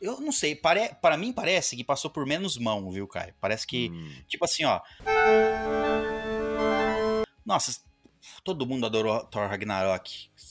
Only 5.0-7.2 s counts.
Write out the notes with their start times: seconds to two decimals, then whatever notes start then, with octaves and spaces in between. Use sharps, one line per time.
5.06 A4 G5
5.16 F#5
5.25 A3 G5
5.44 A3
5.64 D4
5.71 G5
5.83 A3 A5
6.01 A3
6.19 A3
6.38 D4
6.57 A3 C6
6.70 G5
6.76 A3 A5
6.87 B5
6.95 A3 C6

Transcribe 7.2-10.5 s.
Nossa, todo mundo adorou Thor Ragnarok.